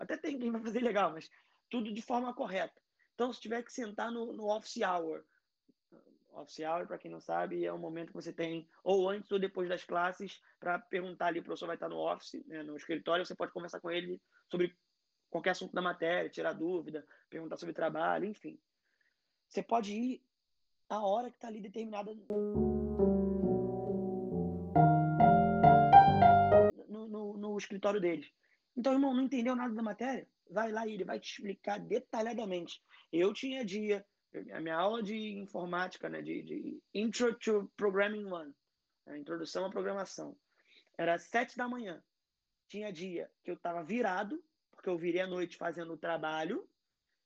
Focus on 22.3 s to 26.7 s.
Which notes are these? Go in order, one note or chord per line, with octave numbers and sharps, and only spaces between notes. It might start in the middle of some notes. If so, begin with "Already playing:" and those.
Already playing: G#3
D2
G3
B1
G3
F2
D#3 F5
F1 F5
D3 F5
G5
G1
F5
G#3 D#5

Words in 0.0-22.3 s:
Até tem quem vai fazer legal, mas tudo de forma correta. Então, se tiver que sentar no, no office hour, office hour, para quem não sabe, é um momento que você tem, ou antes ou depois das classes, para perguntar ali, o professor vai estar no office, né, no escritório, você pode conversar com ele sobre qualquer assunto da matéria, tirar dúvida, perguntar sobre trabalho, enfim. Você pode ir a hora que está ali determinada